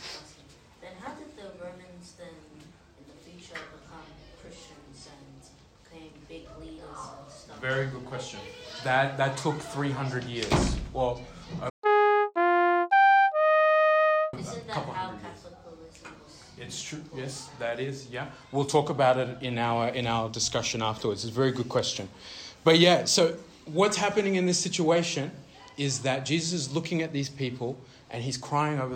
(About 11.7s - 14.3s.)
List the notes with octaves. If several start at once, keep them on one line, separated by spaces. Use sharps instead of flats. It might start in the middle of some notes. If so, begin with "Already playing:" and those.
G#4
F4
G5
D#5